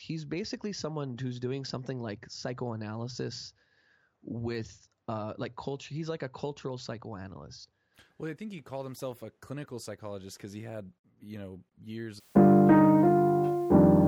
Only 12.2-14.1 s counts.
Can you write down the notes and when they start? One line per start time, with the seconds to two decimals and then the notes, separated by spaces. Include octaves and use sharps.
12.35 G2 D3 G3 F4
12.69 D#4
13.03 F4
13.70 F2 D#3 G3 D4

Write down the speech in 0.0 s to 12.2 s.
He's basically someone who's doing something like psychoanalysis with uh, like culture. He's like a cultural psychoanalyst. Well, I think he called himself a clinical psychologist because he had, you know, years